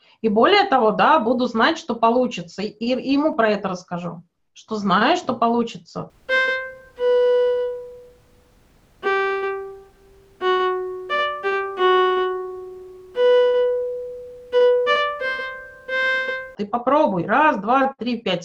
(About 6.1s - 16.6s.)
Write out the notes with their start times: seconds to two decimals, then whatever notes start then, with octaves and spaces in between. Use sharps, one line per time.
6.29 C5
6.98 B4
9.03 G4
10.42 F#4
11.10 D5
11.44 G4
11.78 F#4
13.16 B4
14.52 B4
14.87 D5
15.21 C5
15.89 C5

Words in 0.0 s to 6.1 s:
И более того, да, буду знать, что получится. И, и ему про это расскажу. Что знаешь, что получится.